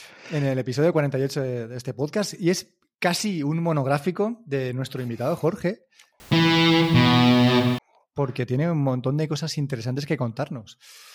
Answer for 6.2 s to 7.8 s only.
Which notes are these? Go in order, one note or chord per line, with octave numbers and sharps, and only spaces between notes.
E3
B2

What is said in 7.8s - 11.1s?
porque tiene un montón de cosas interesantes que contarnos.